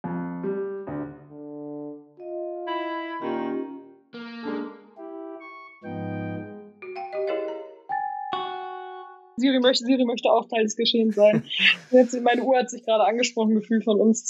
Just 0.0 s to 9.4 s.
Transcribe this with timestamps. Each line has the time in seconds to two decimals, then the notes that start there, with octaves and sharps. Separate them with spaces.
0.04 F2
0.43 G3
0.87 D2
1.30 D3
2.20 F4 D#5
2.67 E4
3.22 A#2 D#3 C#4 F4 G4
4.14 A#3
4.43 G#3 D4 A4
4.97 E4 G4
5.40 C#6
5.84 G#2 F3 B3 D#4 G5
6.38 G#3
6.82 F#4
6.96 F5 G5
7.13 G4 D#5
7.27 E4 G#4 A#4 C#5 D#5 F5
7.48 A#5
7.89 G5 G#5 A6
8.33 F#4